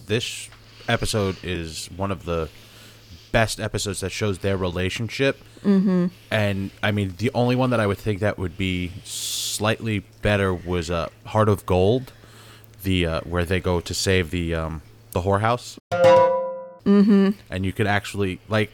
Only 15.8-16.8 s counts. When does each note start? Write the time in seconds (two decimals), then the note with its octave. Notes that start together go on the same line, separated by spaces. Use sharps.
15.92 F3
16.04 E3
16.16 E3